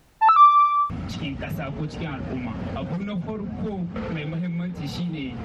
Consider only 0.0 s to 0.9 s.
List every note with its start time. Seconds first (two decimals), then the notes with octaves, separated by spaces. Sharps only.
0.21 A5
0.29 E6
0.36 D6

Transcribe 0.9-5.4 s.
cikin ƙasa ko cikin al'umma abu na farko mai muhimmanci shine